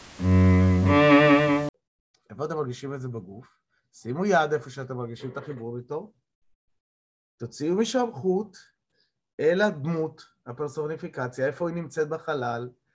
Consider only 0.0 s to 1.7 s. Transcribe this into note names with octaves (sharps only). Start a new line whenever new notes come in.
F#2
D3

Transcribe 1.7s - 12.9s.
איפה אתם מרגישים את זה בגוף? שימו יד איפה שאתם מרגישים את החיבור איתו, תוציאו משם חוט אל הדמות, הפרסוניפיקציה, איפה היא נמצאת בחלל,